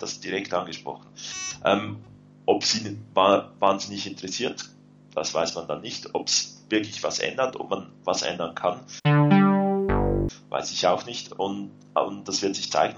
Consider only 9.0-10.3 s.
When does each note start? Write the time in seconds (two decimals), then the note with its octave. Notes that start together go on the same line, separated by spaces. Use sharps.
9.05 D3
9.30 G3
9.88 G1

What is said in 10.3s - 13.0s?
weiß ich auch nicht. Und, und das wird sich zeigen.